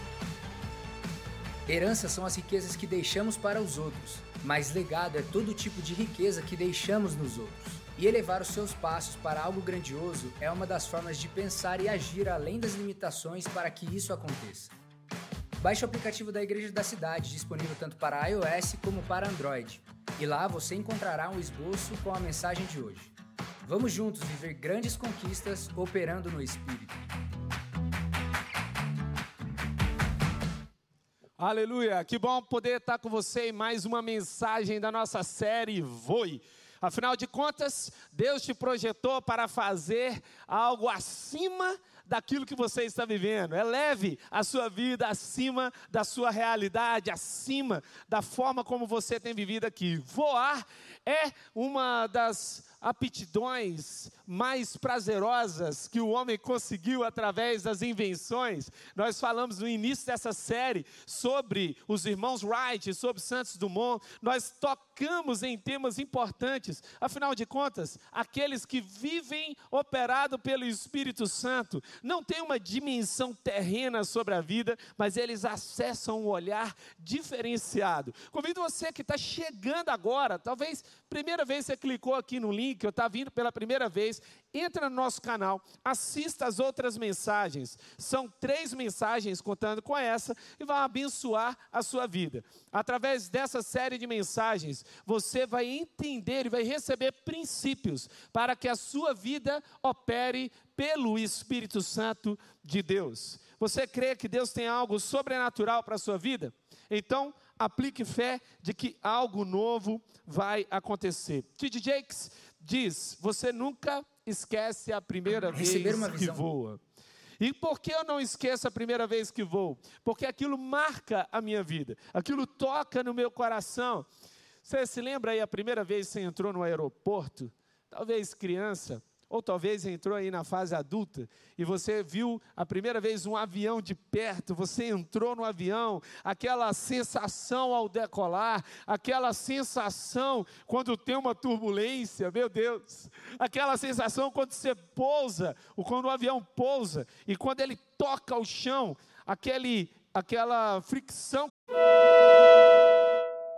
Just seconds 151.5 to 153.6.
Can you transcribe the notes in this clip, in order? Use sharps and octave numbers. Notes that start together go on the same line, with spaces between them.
B4 E5